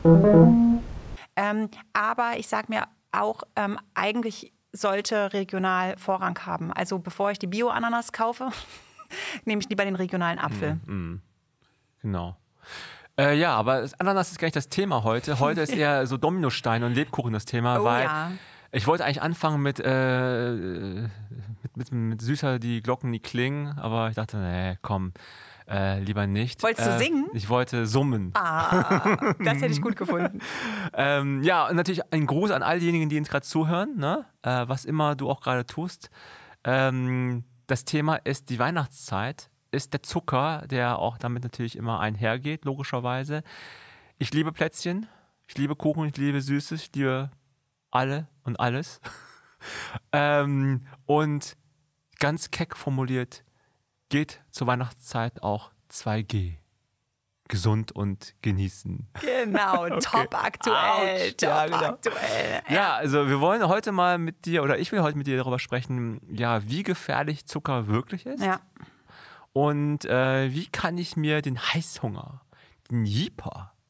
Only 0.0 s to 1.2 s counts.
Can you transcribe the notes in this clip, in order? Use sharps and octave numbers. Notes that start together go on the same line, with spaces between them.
E3
G3
G#3
E3
A#3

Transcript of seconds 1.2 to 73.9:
Ähm, aber ich sage mir auch, ähm, eigentlich sollte regional Vorrang haben. Also bevor ich die Bio-Ananas kaufe, nehme ich lieber den regionalen Apfel. hast? Genau. Äh, ja, aber Ananas ist gar nicht das Thema heute. Heute ist eher so Dominostein und Lebkuchen das Thema, Oh weil ja. ich wollte eigentlich anfangen mit, äh, mit, mit, mit süßer die Glocken, die klingen, aber ich dachte, nee, komm, äh, lieber nicht. Wolltest du äh, singen? Ich wollte summen. Ah, das hätte ich gut gefunden. Ähm, ja, und natürlich ein Gruß an all diejenigen, die uns gerade zuhören, ne? äh, was immer du auch gerade tust. Ähm, das Thema ist die Weihnachtszeit. Ist der Zucker, der auch damit natürlich immer einhergeht, logischerweise. Ich liebe Plätzchen, ich liebe Kuchen, ich liebe Süßes, ich liebe alle und alles. ähm, und ganz keck formuliert, geht zur Weihnachtszeit auch 2G. Gesund und genießen. Genau, okay. top aktuell. Ouch. Top ja, genau. aktuell. Ja. ja, also wir wollen heute mal mit dir, oder ich will heute mit dir darüber sprechen, ja, wie gefährlich Zucker wirklich ist. Ja. Und äh, wie kann ich mir den Heißhunger, den Jeeper,